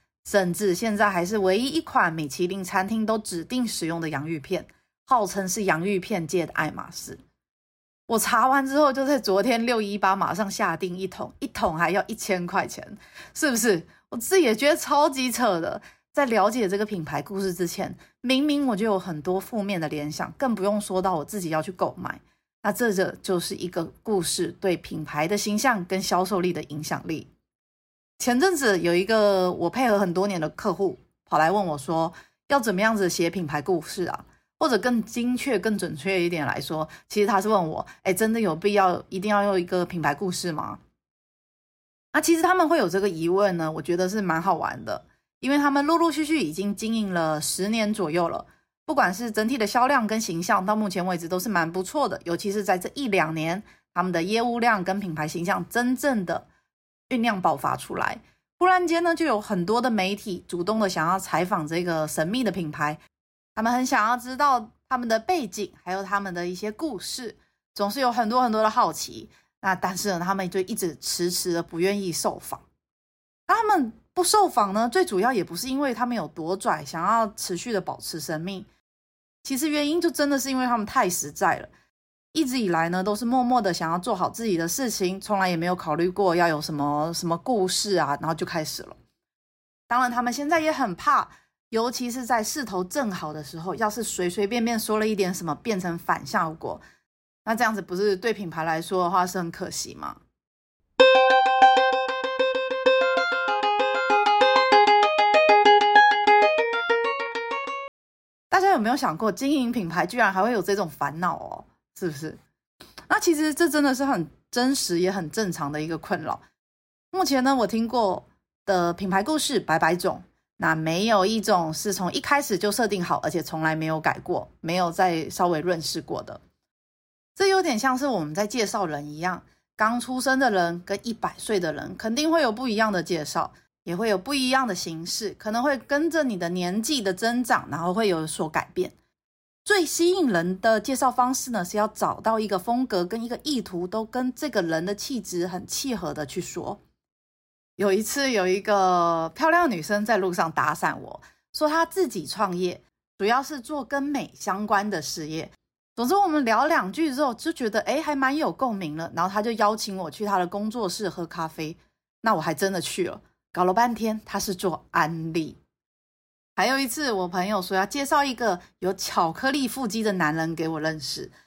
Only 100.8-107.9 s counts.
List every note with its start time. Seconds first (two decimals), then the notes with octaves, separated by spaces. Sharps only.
101.00 C5
101.15 G5
101.30 G5
101.46 C5
101.62 G5
101.77 C5
101.93 C5
102.08 C5
102.24 C5
102.39 C5
102.55 C5
102.70 C5
102.86 C5
103.01 F5
103.17 F5
103.32 C5
103.48 G#4
103.63 G#4
103.79 C5
103.94 F5
104.10 G#4
104.26 G#4
104.41 C5
104.56 C6
104.72 G#4
104.87 G#4
105.03 D#5
105.18 G#4
105.34 D#5
105.49 G#4
105.65 G#4
105.81 G#4
105.95 G#5
106.11 G#4
106.27 G#4
106.42 D#5
106.58 A#4
106.73 F5
106.90 A#4
107.04 C#5
107.20 A#4
107.35 A#4
107.51 C#5
107.67 C#5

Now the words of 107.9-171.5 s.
大家有没有想过，经营品牌居然还会有这种烦恼哦？是不是？那其实这真的是很真实也很正常的一个困扰。目前呢，我听过的品牌故事百百种，那没有一种是从一开始就设定好，而且从来没有改过，没有再稍微润饰过的。这有点像是我们在介绍人一样，刚出生的人跟一百岁的人肯定会有不一样的介绍，也会有不一样的形式，可能会跟着你的年纪的增长，然后会有所改变。最吸引人的介绍方式呢，是要找到一个风格跟一个意图都跟这个人的气质很契合的去说。有一次，有一个漂亮女生在路上搭讪我，说她自己创业，主要是做跟美相关的事业。总之，我们聊两句之后就觉得，诶，还蛮有共鸣了。然后她就邀请我去她的工作室喝咖啡，那我还真的去了。搞了半天，他是做安利。还有一次，我朋友说要介绍一个有巧克力腹肌的男人给我认识，